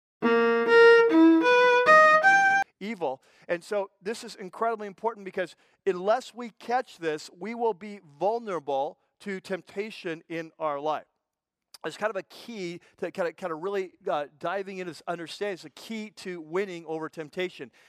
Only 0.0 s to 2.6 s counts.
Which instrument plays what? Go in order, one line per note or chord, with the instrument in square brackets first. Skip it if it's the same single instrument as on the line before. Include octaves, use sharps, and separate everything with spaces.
[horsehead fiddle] A#3
A#4
E4
B4
D#5
G5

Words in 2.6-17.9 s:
evil. And so this is incredibly important because unless we catch this, we will be vulnerable to temptation in our life. It's kind of a key to kind of, kind of really uh, diving into this understanding. It's a key to winning over temptation.